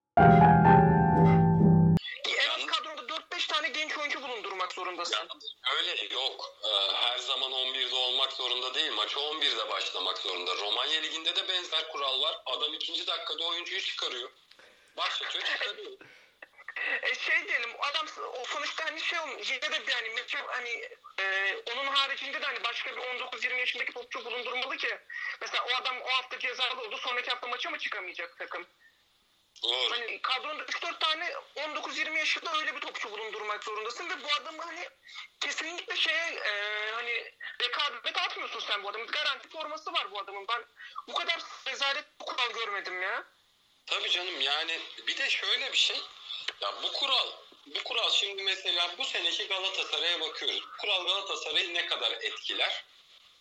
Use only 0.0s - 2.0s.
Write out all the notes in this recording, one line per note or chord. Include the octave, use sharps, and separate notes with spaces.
E1 D2 C#3 E3 G3 F5 G5
F#5 G#5
E1 D2 C#3 E3 G3 G5 A5
A1 G2 E3 G3
A1 G2 E3 G3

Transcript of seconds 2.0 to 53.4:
En az kadroda 4-5 tane genç oyuncu bulundurmak zorundasın. Yalnız öyle yok. Ee, her zaman 11'de olmak zorunda değil. Maçı 11'de başlamak zorunda. Romanya Ligi'nde de benzer kural var. Adam ikinci dakikada oyuncuyu çıkarıyor. Başlatıyor çıkarıyor. E şey diyelim adam o sonuçta hani şey olmuş yine de hani maçı hani e, onun haricinde de hani başka bir 19-20 yaşındaki topçu bulundurmalı ki mesela o adam o hafta cezalı oldu sonraki hafta maça mı çıkamayacak takım? Doğru. Hani kadronda 3-4 tane 19-20 yaşında öyle bir topçu bulundurmak zorundasın ve bu adamı hani kesinlikle şeye e, hani rekabet atmıyorsun sen bu adamın. Garanti forması var bu adamın. Ben bu kadar rezalet bir kural görmedim ya. Tabii canım yani bir de şöyle bir şey. Ya bu kural bu kural şimdi mesela bu seneki Galatasaray'a bakıyoruz. Bu kural Galatasaray'ı ne kadar etkiler?